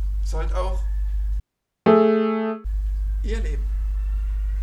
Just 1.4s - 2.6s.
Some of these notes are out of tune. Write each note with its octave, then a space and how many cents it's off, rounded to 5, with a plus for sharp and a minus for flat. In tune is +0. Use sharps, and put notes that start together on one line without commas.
A3 +5 G#4 +0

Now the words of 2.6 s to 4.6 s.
ihr leben.